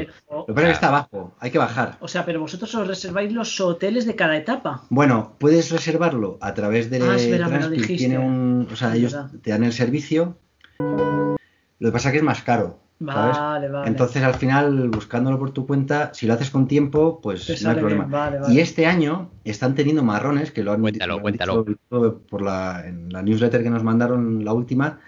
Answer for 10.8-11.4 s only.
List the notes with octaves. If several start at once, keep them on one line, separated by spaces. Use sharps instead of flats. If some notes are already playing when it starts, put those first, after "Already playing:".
Already playing: D3 B4
G#3
B4
D3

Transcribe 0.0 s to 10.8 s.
Pero- Lo que pasa es que está abajo, hay que bajar. o sea, pero vosotros os reserváis los hoteles de cada etapa. Bueno, puedes reservarlo a través de Ah, es verdad, me lo Transpir, dijiste. tiene un, o sea, ellos te dan el servicio.